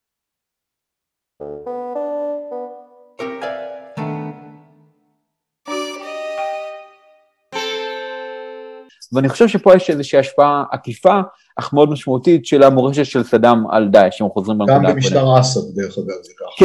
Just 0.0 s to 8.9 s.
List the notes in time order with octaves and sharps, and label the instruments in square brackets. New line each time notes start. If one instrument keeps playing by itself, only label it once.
[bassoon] D2
B3
D4
B3
[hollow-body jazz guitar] C4 G4 A#4 C#5
B4 D5 E5 F5 G#5
D#3 A3 B3 D4
[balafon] D4 F#4 [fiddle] D5 D6
[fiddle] G4 D#5
[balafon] G5
[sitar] C4 A4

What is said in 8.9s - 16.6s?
ואני חושב שפה יש איזושהי השפעה עקיפה, אך מאוד משמעותית, של המורשת של סדאם על דאעש, אם חוזרים הקודמת. גם במשטר אסד, דרך אגב, זה ככה.